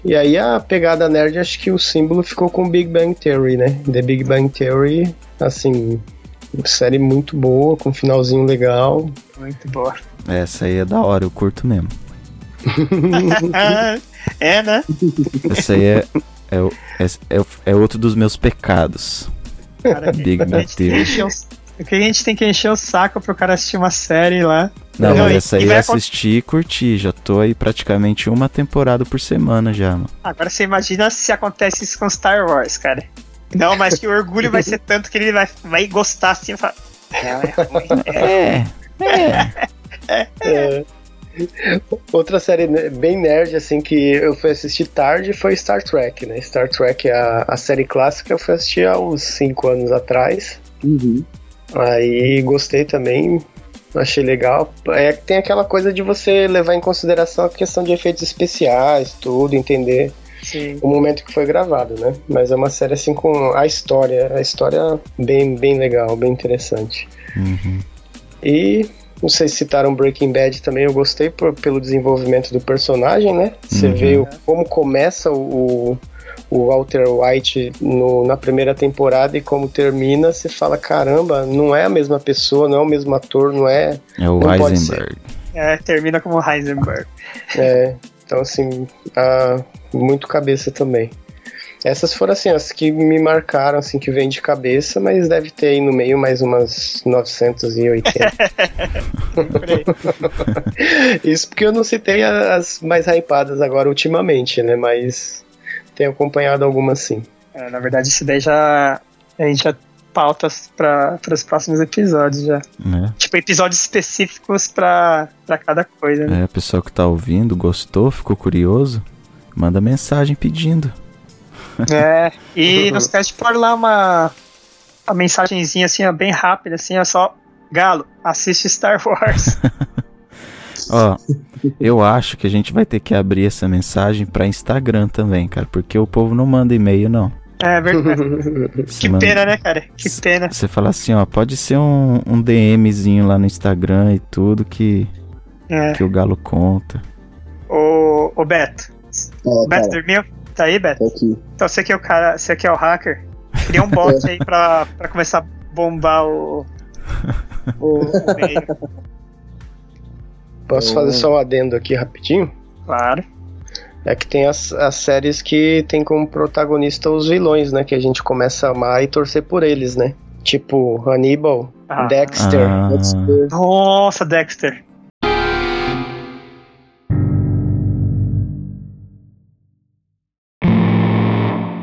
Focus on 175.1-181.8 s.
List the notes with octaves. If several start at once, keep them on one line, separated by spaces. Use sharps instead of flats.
D1 B3 F4 G4 G#4 G5
C3
G#1 G2 B2 D3
A2 F3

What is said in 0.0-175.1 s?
E aí a pegada nerd, acho que o símbolo ficou com Big Bang Theory, né? The Big Bang Theory, assim, série muito boa, com um finalzinho legal. Muito boa. Essa aí é da hora, eu curto mesmo. É, né? Esse aí é, é, é, é, é outro dos meus pecados. Cara. O que a gente tem que encher o saco pro cara assistir uma série lá. Não, mas essa aí eu assisti e curti. Já tô aí praticamente uma temporada por semana já, mano. Agora você imagina se acontece isso com Star Wars, cara. Não, mas que o orgulho vai ser tanto que ele vai, vai gostar assim e falar. É, é, é. é. é. Outra série bem nerd, assim, que eu fui assistir tarde foi Star Trek, né? Star Trek, a, a série clássica, eu fui assistir há uns 5 anos atrás. Uhum. Aí gostei também, achei legal. É que tem aquela coisa de você levar em consideração a questão de efeitos especiais, tudo, entender Sim. o momento que foi gravado, né? Mas é uma série assim com a história, a história bem, bem legal, bem interessante. Uhum. E não sei se citaram Breaking Bad também, eu gostei por, pelo desenvolvimento do personagem, né? Você uhum. vê como começa o, o Walter White no, na primeira temporada e como termina, você fala, caramba, não é a mesma pessoa, não é o mesmo ator, não é. É o Heisenberg. É, termina como Heisenberg. É, então assim, muito cabeça também. Essas foram assim, as que me marcaram, assim, que vem de cabeça, mas deve ter aí no meio mais umas 980. Por aí. Isso porque eu não citei as mais hypadas agora ultimamente, né? Mas tenho acompanhado algumas sim. É, na verdade, isso daí já. A gente já pautas para os próximos episódios já. né? Tipo, episódios específicos pra, pra cada coisa, né? É, o pessoal que tá ouvindo, gostou, ficou curioso, manda mensagem pedindo. É. E não esquece de pôr lá uma, uma mensagenzinha assim, ó, bem rápida, assim, ó, só. Galo, assiste Star Wars. Ó, eu acho que a gente vai ter que abrir essa mensagem pra Instagram também, cara, porque o povo não manda e-mail, não. É verdade. Que manda- pena, né, cara? Que pena. Você fala assim, ó, pode ser um, um DMzinho lá no Instagram e tudo que, É. que o Galo conta. Ô, ô Beto. O Beto dormiu? Tá aí, Beto? tá aqui. Então você que é o cara, você que é o hacker, cria um bot aí pra, pra começar a bombar o. O, o meio. Posso fazer só um adendo aqui rapidinho? Claro. É que tem as, as séries que tem como protagonista os vilões, né? Que a gente começa a amar e torcer por eles, né? Tipo Hannibal, Ah. Dexter. Ah, Nossa, Dexter.